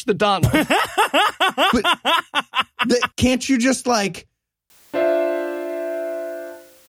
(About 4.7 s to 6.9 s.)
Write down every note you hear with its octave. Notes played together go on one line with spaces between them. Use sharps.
D4 F4 C5 E5